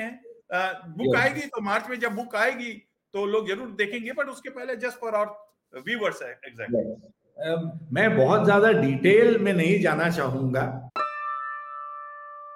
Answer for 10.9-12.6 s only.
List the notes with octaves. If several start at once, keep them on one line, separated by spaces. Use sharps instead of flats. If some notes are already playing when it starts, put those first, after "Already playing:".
D5 E6